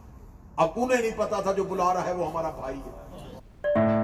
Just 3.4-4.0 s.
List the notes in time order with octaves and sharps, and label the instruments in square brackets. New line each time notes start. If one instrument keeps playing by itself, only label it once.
[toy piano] D5
[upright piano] A2 [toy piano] E5